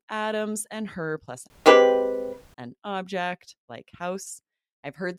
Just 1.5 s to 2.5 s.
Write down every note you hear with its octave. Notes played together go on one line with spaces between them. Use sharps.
G#3 C4 G4 B4